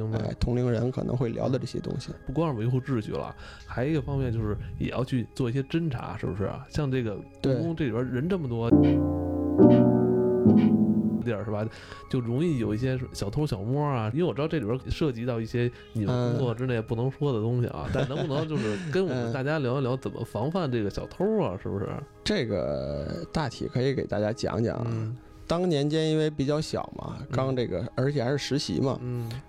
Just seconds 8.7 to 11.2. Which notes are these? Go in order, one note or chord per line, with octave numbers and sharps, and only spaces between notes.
F2 D3 F3
B2 F#3 A#3 D4
A2 E3 G#3 B3